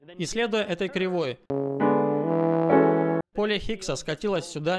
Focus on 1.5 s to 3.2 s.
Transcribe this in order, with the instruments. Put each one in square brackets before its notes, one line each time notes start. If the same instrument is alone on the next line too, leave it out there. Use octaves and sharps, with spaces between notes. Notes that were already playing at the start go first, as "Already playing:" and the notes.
Already playing: [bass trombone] C#3
[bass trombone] D3 [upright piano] G#3 B3 D4
[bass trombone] E3
[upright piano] G#3 C#4 F#4 A4 C#5